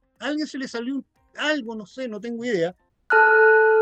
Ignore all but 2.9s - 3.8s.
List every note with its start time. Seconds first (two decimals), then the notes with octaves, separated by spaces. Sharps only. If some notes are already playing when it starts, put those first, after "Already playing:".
3.10 A4 A5 F6 F#6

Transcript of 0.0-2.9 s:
A alguien se le salió algo, no sé, no tengo idea,